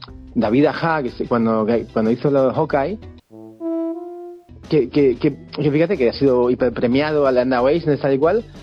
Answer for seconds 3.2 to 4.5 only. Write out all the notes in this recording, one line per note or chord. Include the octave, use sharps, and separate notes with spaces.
A2
E4
F4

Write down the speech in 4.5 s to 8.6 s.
que, que, que, fíjate que ha sido hiperpremiado a la en tal igual,